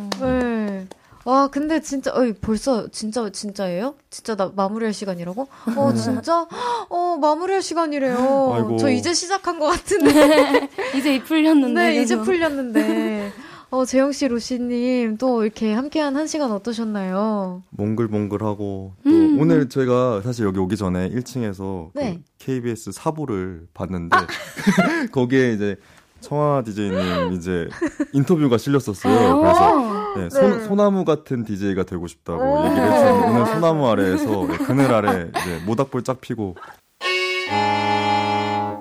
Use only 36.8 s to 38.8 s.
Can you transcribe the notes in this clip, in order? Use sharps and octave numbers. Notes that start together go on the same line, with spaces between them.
F#4 C#5
G#2 D4 G#4